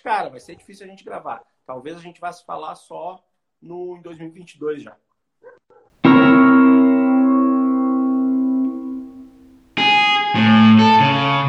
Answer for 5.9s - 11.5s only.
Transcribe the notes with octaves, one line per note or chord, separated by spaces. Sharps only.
C4 E4 A#4 C#5 A#5
G#4
A2
A4
C#3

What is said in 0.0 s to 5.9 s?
Cara, vai ser difícil a gente gravar. Talvez a gente vá se falar só no, em 2022 já.